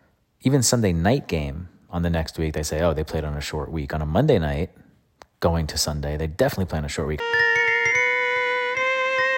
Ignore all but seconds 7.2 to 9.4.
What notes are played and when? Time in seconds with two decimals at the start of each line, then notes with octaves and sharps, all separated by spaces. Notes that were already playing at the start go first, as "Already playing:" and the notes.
Already playing: A#4
7.34 A6
7.39 A#6
7.56 C#7
7.68 C7
7.86 C7
7.95 B4 C#7
8.36 C7
8.77 C5 C7
9.18 A#6